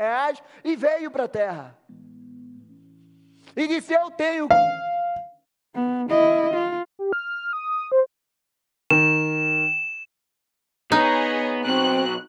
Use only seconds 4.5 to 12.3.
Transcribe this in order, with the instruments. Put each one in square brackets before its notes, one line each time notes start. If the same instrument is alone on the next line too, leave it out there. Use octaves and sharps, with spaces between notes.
[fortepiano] F5
[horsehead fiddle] B3
E4 D#5
F4
[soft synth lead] G4
F6
D#6
C5
[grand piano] D#3 [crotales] E7
[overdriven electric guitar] B3 [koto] D#4 [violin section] G#4 C#5 D#5
[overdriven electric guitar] B2 F#3 [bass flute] C4 [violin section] F#6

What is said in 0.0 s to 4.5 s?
reais e veio para a terra e disse: Eu tenho